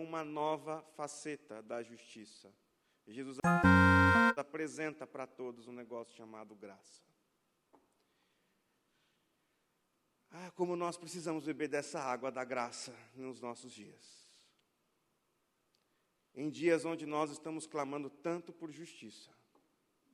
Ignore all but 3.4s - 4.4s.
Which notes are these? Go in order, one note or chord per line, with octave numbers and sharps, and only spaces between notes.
F3 F4 G#5 D#6
F#2 C#4 A#4 C5
A#3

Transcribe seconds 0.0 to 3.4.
uma nova faceta da justiça Jesus